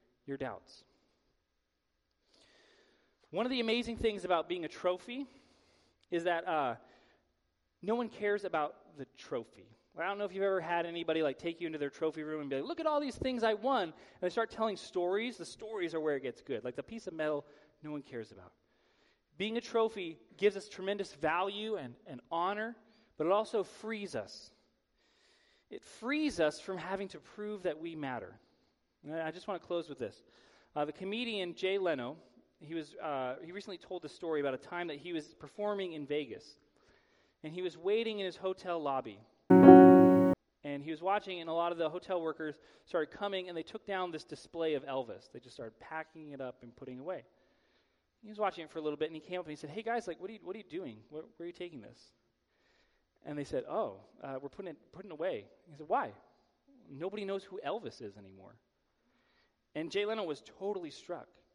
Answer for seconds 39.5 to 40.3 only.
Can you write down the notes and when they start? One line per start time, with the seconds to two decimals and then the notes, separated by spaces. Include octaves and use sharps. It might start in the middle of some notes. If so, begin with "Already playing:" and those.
Already playing: F#3 C#4 F#4
39.63 C#4 F#4